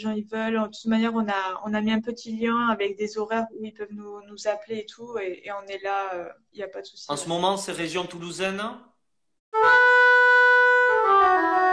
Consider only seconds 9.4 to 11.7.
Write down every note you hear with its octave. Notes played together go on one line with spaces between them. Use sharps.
A4
B4
A4
G4
F#4
E4
F#4